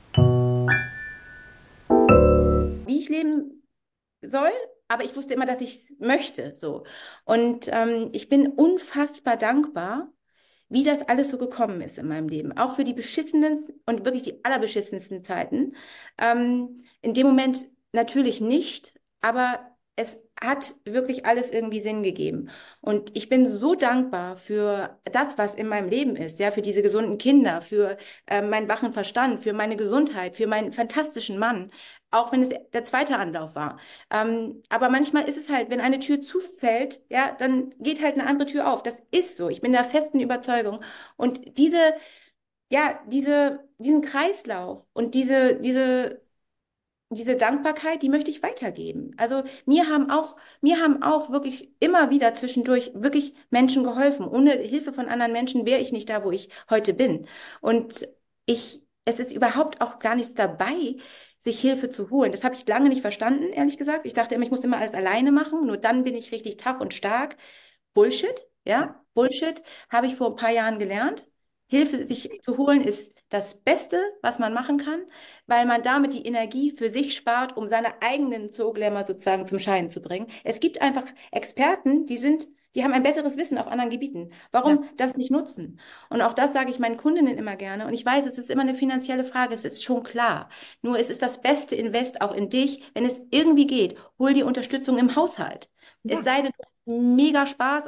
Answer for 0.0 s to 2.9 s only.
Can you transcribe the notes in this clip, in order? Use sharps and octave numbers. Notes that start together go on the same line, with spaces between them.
B2 F#7
F#6 G#6 A6 D7
B3 E4 G4 A4 E5 G5
D1 B4 C5 D5 E6 E7